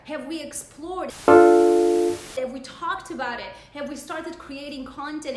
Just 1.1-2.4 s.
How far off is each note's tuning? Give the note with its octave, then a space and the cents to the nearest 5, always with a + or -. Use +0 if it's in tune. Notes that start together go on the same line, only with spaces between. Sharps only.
D4 +0 F4 +0 A4 +0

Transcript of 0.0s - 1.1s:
Have we explored?